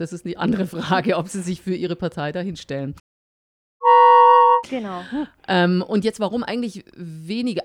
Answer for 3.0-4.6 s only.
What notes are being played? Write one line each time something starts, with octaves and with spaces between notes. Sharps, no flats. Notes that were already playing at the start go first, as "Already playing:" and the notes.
B4 A#5 B5 C#6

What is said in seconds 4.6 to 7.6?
Genau. Ähm, und jetzt, warum eigentlich weniger?